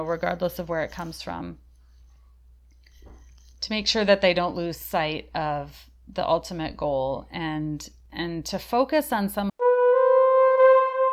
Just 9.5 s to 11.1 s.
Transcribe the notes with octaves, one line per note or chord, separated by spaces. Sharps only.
B4
C5
C5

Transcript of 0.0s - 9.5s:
regardless of where it comes from, to make sure that they don't lose sight of the ultimate goal and and to focus on some